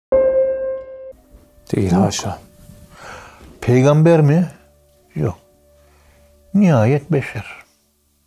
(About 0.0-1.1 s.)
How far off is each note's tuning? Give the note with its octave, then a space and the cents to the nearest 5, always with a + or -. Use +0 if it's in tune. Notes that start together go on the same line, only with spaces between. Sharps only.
C5 +15